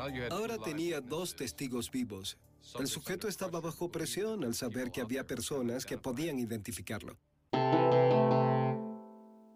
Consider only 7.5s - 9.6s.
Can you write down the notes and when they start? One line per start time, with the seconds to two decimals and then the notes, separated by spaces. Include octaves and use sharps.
7.53 C3 A4
7.72 E3
7.92 C3
8.11 A3
8.31 C3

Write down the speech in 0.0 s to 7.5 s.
Ahora tenía dos testigos vivos. El sujeto estaba bajo presión al saber que había personas que podían identificarlo.